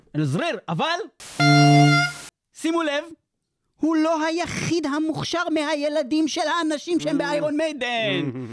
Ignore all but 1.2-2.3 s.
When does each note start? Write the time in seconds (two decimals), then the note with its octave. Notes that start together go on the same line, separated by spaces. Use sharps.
1.40 D3 F5